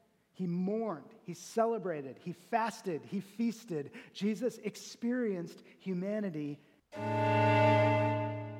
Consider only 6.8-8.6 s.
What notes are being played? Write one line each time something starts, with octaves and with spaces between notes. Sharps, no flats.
A2 G#3 D4